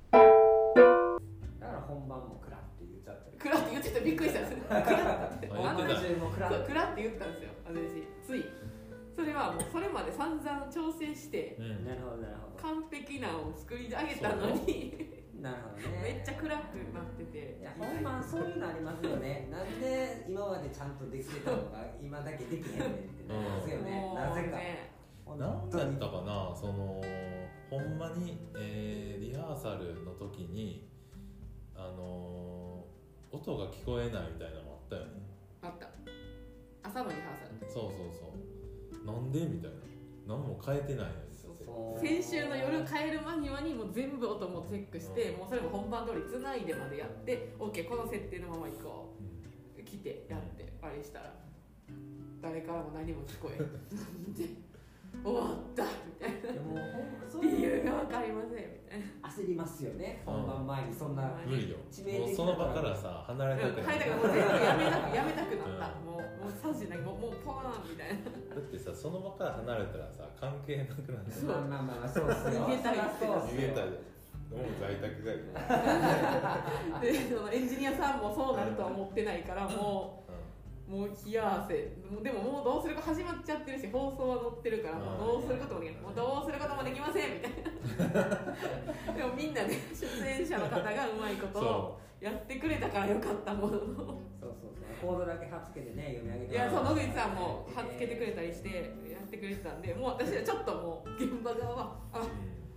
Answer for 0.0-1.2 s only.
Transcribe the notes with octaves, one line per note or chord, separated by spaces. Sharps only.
A4 E5 G5 B5
F4 B4 D5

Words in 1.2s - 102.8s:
うんだから本番も暗って言っちゃったり暗って言ってたびっくりしたんですよ。暗ってああんな中も暗そうって暗って言ったんですよ私。つい。それはもうそれまで散々調整してうん。なるほどなるほ完璧なのを作り上げたのに。ど なるほどね。めっちゃ暗くなってて。いやほんまそういうのありますよね。なんで今までちゃんとできてたのが今だけできへんねんってなりますよね。なぜか何だったかなそのほんまに、えーリハーサルの時にあのー音が聞こえないみたいなのもあったよね。あった。朝のリハーサルでそうそうそう。なんでみたいな。何も変えてないの先週の夜帰る間際にもう全部音もチェックして、うん。もうそれも本番通りつないでまでやって OK この設定のまま行こ う。ん。う来てやってあれしたら誰からも何も聞こえん。で終わったみたいな。う理いう。由が分かりませんみたいな。焦りますよね。本番前にそんなうん無理よ致命的な。もうその場からさ離れたくない。はいだからもうやめなくやめたくなった、うん。もうもう3時なもうもうポーンみたいな。だってさその場から離れたらさ関係なくなる。そうまあまあまあまあそうっすよ。逃げたいってそりゃそうっすよ逃げたい。もう在宅がいい、でそのエンジニアさんもそうなるとは思ってないからもうもう冷や汗。もうでももうどうするか始まっちゃってるし放送は載ってるからもうどうすることもできない。もうどうすることもできませんみたいな。でもみんなね 出演者の方がうまいことをそやってくれたからよかったもの。のそうそうそう。コードだけ貼っつけてね読み上げて。いやそう野口さんも貼っつけてくれたりしてやってくれてたんでもう私はちょっともう現場側はあ